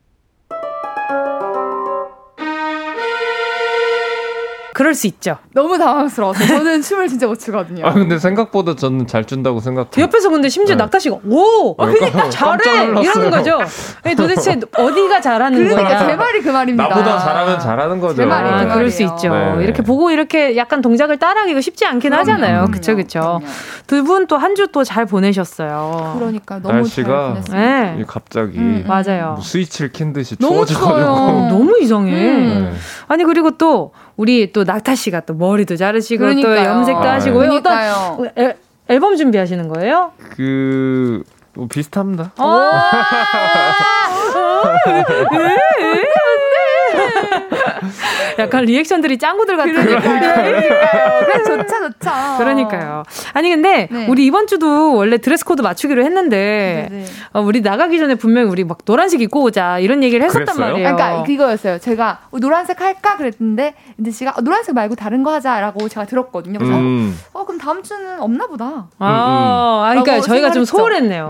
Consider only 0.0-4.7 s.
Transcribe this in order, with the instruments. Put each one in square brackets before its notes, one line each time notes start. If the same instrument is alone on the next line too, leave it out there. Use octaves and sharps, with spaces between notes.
[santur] E5
D5
G#5
G#5
C#4
D5
G3
C4
A#5
C#5
[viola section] D#4
A#4 B4 F5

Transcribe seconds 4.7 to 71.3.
그럴 수 있죠. 너무 당황스러워서 저는 춤을 진짜 못 추거든요. 아 근데 생각보다 저는 잘 춘다고 생각해요 옆에서 근데 심지어 네. 낙타 씨가 오 그러니까 잘해 깜짝 놀랐어요. 이러는 거죠. 도대체 어디가 잘하는 그러니까 거냐? 제 말이 그 말입니다. 나보다 잘하면 잘하는 거죠 제 말이 그 아, 말이에요. 그럴 수 있죠. 네. 이렇게 보고 이렇게 약간 동작을 따라하기가 쉽지 않긴 그럼요, 하잖아요. 그쵸, 그쵸. 두분또한주또잘 보내셨어요. 그러니까 너무 날씨가 잘 보냈습니다. 네. 이 갑자기 음, 맞아요. 뭐 스위치를 킨 듯이 너무 추워요. 너무 이상해. 음. 네. 아니 그리고 또 우리 또 낙타 씨가 또 머리도 자르시고 또 그러니까요. 염색도 아, 하시고 네. 어떤 그러니까요. 앨, 앨범 준비하시는 거예요? 그... 뭐 비슷합니다 어. 약간 리액션들이 짱구들 같으니까. 그러니까요. 그래 좋죠, 좋죠. 그러니까요. 아니 근데 네. 우리 이번 주도 원래 dress code 맞추기로 했는데 네, 네. 어, 우리 나가기 전에 분명히 우리 막 노란색 입고 오자 이런 얘기를 했었단 그랬어요? 말이에요. 그러니까 그거였어요. 제가 어, 노란색 할까 그랬는데 은지 씨가 어, 노란색 말고 다른 거 하자라고 제가 들었거든요. 그래서 음. 어 그럼 다음 주는 없나 보다. 아, 아, 그러니까 저희가 좀 생각했죠. 소홀했네요.